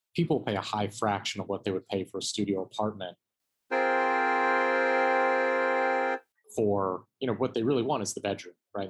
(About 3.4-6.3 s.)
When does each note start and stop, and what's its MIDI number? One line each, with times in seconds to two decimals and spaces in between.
3.71 6.14 60
3.71 6.14 65
3.71 6.14 68
3.71 6.14 70
3.71 6.14 72
3.71 6.14 79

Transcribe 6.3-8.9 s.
for you know what they really want is the bedroom right?